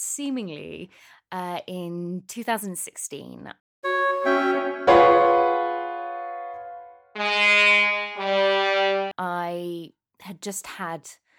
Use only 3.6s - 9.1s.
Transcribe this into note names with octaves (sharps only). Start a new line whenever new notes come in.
F#4 C#5
C#4 E5 G5
F4 G#4 B4 C#5 F#5 C6
G#3
G3